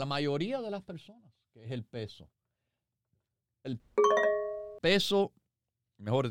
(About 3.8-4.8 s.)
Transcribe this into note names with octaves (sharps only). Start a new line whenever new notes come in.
G#4
C#6
D#5
E5
D#5